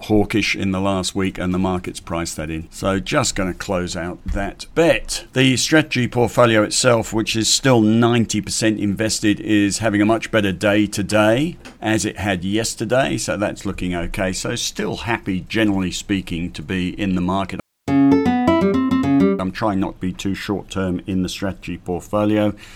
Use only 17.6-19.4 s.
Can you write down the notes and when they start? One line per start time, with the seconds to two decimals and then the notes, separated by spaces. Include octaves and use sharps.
17.88 C#3
18.12 A4
18.26 B3
18.47 E4
18.61 G3
18.74 C4
18.91 C4
19.03 C#3
19.20 G3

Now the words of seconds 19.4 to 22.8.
I'm trying not to be too short term in the strategy portfolio.